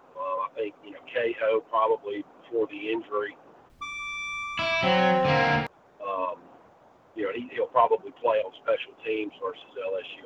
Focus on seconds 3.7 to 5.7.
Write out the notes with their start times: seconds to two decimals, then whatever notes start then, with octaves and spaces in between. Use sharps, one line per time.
3.81 D6
4.59 E4
4.83 F#3 C4
5.25 D3 A#3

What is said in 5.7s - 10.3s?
um, you know, he, he'll probably play on special teams versus LSU.